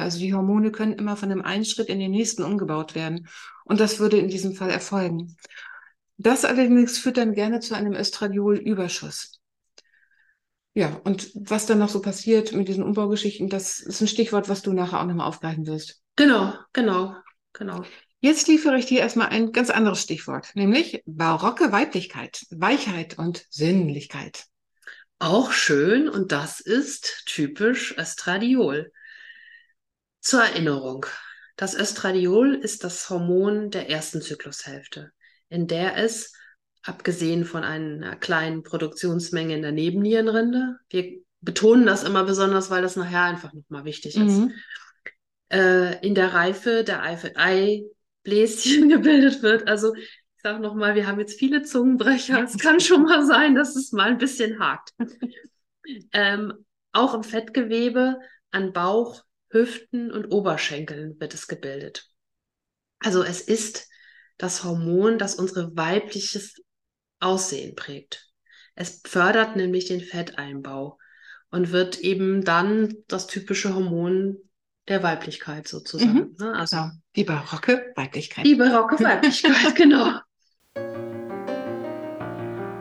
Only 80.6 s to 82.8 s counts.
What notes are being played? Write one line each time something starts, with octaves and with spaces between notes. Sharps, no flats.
A#2 C#5
A#2
A#2
G3
C4 D5
A#2
D#4
D#4
A#1
A#2
G3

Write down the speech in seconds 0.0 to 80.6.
Also die Hormone können immer von dem einen Schritt in den nächsten umgebaut werden. Und das würde in diesem Fall erfolgen. Das allerdings führt dann gerne zu einem Östradiolüberschuss. Ja, und was dann noch so passiert mit diesen Umbaugeschichten, das ist ein Stichwort, was du nachher auch nochmal aufgreifen wirst. Genau, genau, genau. Jetzt liefere ich dir erstmal ein ganz anderes Stichwort, nämlich barocke Weiblichkeit, Weichheit und Sinnlichkeit. Auch schön und das ist typisch Östradiol. Zur Erinnerung, das Östradiol ist das Hormon der ersten Zyklushälfte, in der es, abgesehen von einer kleinen Produktionsmenge in der Nebennierenrinde, wir betonen das immer besonders, weil das nachher einfach nochmal wichtig ist, mhm. äh, in der Reife der Ei Bläschen gebildet wird. Also ich sage nochmal, wir haben jetzt viele Zungenbrecher. Es kann schon mal sein, dass es mal ein bisschen hakt. ähm, auch im Fettgewebe an Bauch, Hüften und Oberschenkeln wird es gebildet. Also es ist das Hormon, das unsere weibliches Aussehen prägt. Es fördert nämlich den Fetteinbau und wird eben dann das typische Hormon der Weiblichkeit sozusagen. Mhm. Ne? Also genau. die barocke Weiblichkeit. Die barocke Weiblichkeit, genau.